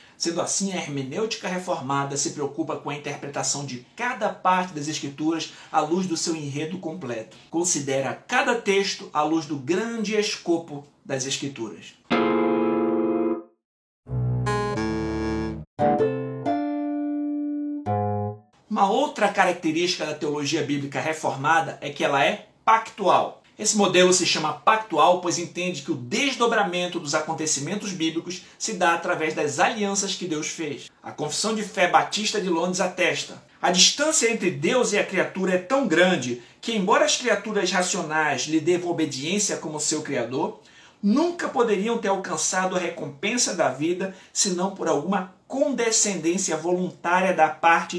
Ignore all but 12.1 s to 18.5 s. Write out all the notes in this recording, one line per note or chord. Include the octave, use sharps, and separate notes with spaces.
A#3 E4 F4 G#4 A4 C5
B1 B2
G#3
D2 A2 D#3
D3 E3 G#3 A#3
C3 A4
D4 F5
G#2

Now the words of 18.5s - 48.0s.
Uma outra característica da teologia bíblica reformada é que ela é pactual. Esse modelo se chama pactual, pois entende que o desdobramento dos acontecimentos bíblicos se dá através das alianças que Deus fez. A Confissão de Fé Batista de Londres atesta. A distância entre Deus e a criatura é tão grande que, embora as criaturas racionais lhe devam obediência como seu Criador, nunca poderiam ter alcançado a recompensa da vida senão por alguma condescendência voluntária da parte